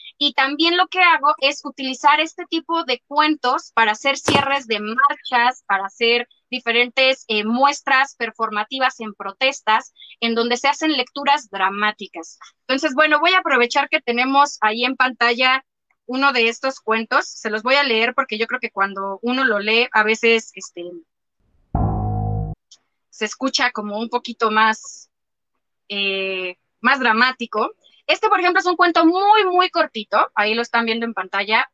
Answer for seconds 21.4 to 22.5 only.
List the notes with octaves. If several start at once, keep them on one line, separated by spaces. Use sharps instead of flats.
G#1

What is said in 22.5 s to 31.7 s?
se escucha como un poquito más, eh, más dramático. Este, por ejemplo, es un cuento muy, muy cortito, ahí lo están viendo en pantalla,